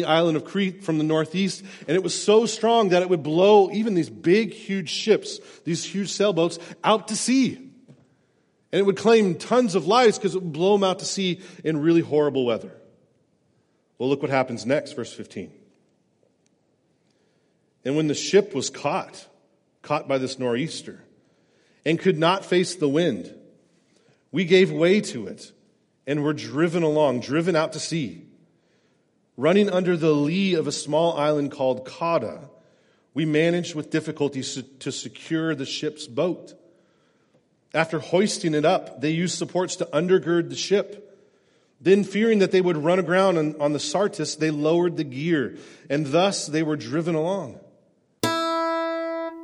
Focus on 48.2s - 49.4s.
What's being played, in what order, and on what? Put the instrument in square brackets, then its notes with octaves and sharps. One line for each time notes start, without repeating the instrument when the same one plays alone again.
[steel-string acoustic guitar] E4